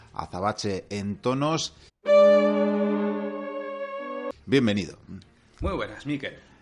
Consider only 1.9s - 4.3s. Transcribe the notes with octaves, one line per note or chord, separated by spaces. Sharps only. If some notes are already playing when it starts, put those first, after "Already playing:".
G#3 D4 D5
D5
C#5
B3 D4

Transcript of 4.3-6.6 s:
Bienvenido. Muy buenas, Miquel.